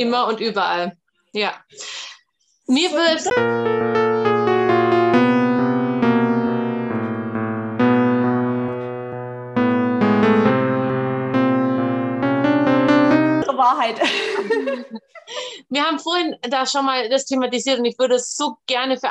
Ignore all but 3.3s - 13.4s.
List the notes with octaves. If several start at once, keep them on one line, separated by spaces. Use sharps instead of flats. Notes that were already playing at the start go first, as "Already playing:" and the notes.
B4
A#2 A#4
A4
A#2
A4
A#2 G#4
F#4
A#2 F4
F4
C3 B3
C3
B2 A#3
B2
A2
A2
B2 B3
B2
B2
B2
A2 B3
A2 G#3
A3
C3 C4
C3
A#2 C4
A#2
C3 C#4
D4
C3 C4
D4
C3 D#4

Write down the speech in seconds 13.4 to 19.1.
Wahrheit. Wir haben vorhin da schon mal das thematisiert und ich würde es so gerne für